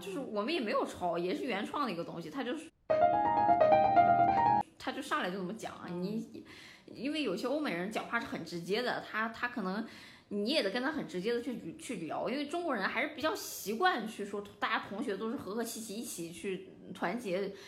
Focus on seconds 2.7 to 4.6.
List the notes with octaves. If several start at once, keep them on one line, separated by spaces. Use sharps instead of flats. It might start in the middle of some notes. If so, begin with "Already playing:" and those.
D#5
F5
G#5
A#5
G#5
F5
D#5
G5
G5
F5
F5
F5
G5
A#5
G#5